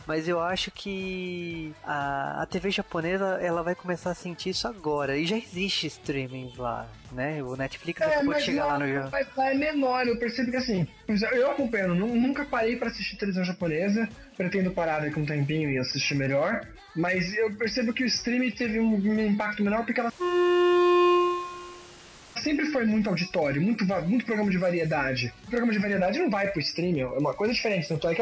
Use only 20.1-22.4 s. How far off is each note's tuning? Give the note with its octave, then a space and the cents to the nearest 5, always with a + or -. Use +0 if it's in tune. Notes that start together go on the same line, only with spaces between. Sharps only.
F4 +25